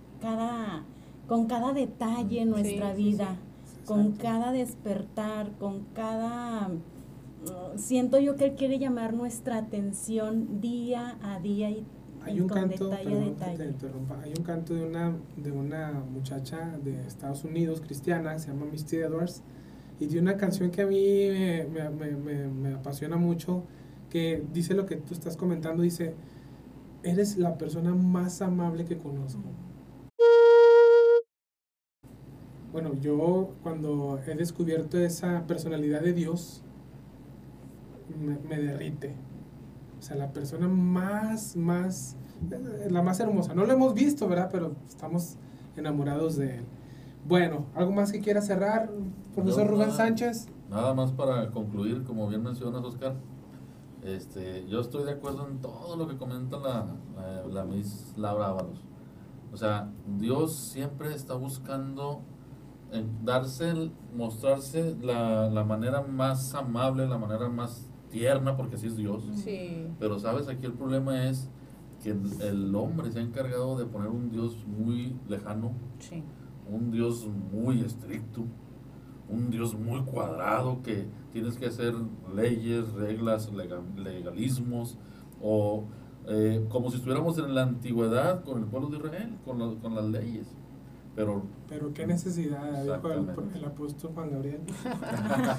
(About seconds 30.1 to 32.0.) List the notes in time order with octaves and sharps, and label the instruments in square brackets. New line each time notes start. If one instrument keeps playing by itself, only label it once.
[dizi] A#4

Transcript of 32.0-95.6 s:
Bueno, yo cuando he descubierto esa personalidad de Dios, me, me derrite. O sea, la persona más, más, eh, la más hermosa. No lo hemos visto, ¿verdad? Pero estamos enamorados de él. Bueno, ¿algo más que quiera cerrar, profesor Rubén nada. Sánchez? Nada más para concluir, como bien mencionas, Oscar, este, yo estoy de acuerdo en todo lo que comenta la, la, la Miss Laura Ábalos. O sea, Dios siempre está buscando darse, mostrarse la, la manera más amable, la manera más tierna, porque así es Dios. Sí. Pero sabes, aquí el problema es que el, hombre se ha encargado de poner un Dios muy lejano, Sí. un Dios muy estricto, un Dios muy cuadrado que tienes que hacer leyes, reglas, lega- legalismos, o eh, como si estuviéramos en la antigüedad con el pueblo de Israel, con, la- con las leyes. Pero Pero qué necesidad, dijo el, apóstol Juan Gabriel.